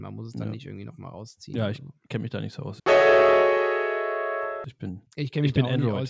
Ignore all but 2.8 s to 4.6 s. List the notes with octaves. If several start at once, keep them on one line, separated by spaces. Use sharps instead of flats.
F#4 G#4 A4 C#5 D#5 E5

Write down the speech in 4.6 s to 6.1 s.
Ich bin, ich kenne mich ich da auch nicht aus.